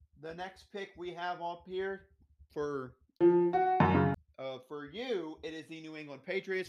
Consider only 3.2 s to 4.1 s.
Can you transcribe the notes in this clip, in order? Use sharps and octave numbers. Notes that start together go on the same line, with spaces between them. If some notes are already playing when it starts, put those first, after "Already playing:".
F3
F#4
F#2
C#3